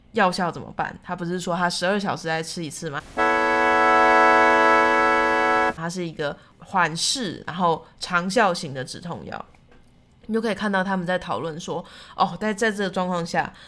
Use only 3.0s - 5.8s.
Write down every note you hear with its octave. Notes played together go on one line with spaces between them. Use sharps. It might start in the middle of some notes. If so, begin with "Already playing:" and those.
B3 E4 A4 C#5 E5 F#5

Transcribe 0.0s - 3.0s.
药效怎么办？他不是说他十二小时再吃一次吗？